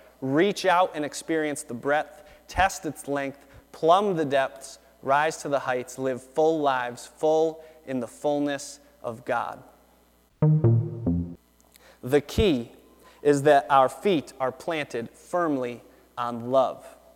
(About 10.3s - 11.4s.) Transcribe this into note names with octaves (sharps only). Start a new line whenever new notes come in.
D#3
A#2
F2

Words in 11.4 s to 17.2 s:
The key is that our feet are planted firmly on love.